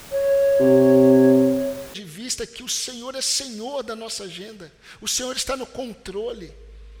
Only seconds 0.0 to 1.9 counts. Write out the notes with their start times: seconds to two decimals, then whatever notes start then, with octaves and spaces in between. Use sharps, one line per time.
0.12 C#5
0.60 C3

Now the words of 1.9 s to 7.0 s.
de vista que o Senhor é Senhor da nossa agenda, o Senhor está no controle.